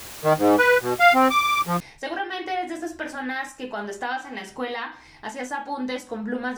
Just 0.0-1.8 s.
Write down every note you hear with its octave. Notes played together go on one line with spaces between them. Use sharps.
D#3
G#2
B4
B2
F5
C4
D6
F3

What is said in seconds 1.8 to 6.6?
Seguramente eres de esas personas que cuando estabas en la escuela hacías apuntes con plumas